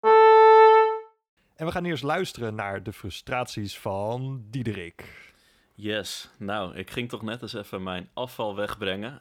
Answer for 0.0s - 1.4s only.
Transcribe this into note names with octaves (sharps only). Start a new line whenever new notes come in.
A4